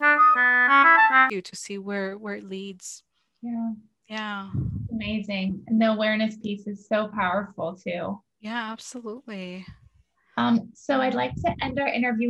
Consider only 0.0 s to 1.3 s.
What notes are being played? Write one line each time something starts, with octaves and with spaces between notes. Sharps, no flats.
D4
D#6
B3
C#4
E4
A5
C4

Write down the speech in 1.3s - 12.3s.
you, to see where where it leads. Yeah. Yeah. Amazing. And the awareness piece is so powerful too. Yeah, absolutely. Um, so I'd like to end our interview.